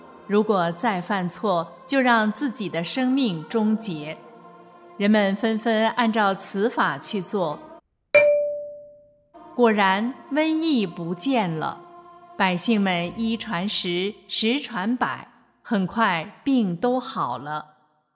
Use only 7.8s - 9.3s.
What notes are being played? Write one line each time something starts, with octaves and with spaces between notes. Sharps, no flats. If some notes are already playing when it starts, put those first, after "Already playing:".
D5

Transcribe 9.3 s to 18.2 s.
果然瘟疫不见了。百姓们一传十，十传百，很快病都好了。